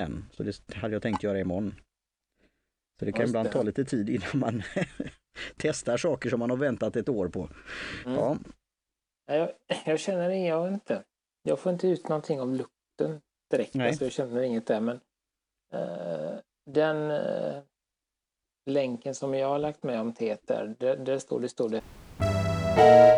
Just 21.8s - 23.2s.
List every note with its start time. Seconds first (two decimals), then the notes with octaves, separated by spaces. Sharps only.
22.19 E2 G2 E5
22.76 A#2 E4 A4 A#4 D#5 F#5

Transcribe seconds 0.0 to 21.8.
än. Så det hade jag tänkt göra imorgon. Så det kan ibland ta lite tid innan man testar saker som man har väntat ett år på. Mm. Ja. Jag, jag känner det, jag inte. Jag får inte ut någonting av lukt botten direkt. Nej. Alltså jag känner inget där men uh, den uh, länken som jag har lagt med om teet där, där, där står det, står det